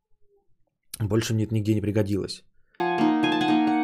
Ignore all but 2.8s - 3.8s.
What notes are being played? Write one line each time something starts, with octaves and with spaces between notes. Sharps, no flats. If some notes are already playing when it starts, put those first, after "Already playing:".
Already playing: F3 F#5 G#5
A#3 D#4
F3 G#5
A5
F#5 G#5
A#3 D#4
F#5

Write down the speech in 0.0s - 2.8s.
Больше мне это нигде не пригодилось.